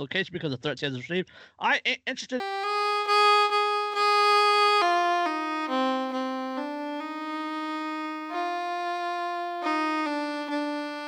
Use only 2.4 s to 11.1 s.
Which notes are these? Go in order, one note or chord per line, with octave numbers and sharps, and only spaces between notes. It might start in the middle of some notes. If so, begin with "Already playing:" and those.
Already playing: G4
G#4
G#4
G#4
G#4
F4
D#4
C4
C4
D4
D#4
F4
D#4
D4
D4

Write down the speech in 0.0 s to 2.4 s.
location because of threats he has received. I ain't interested